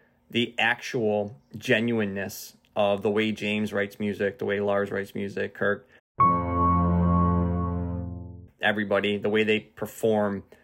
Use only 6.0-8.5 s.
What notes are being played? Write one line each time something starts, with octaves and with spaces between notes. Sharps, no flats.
F2 A2 F3 C#6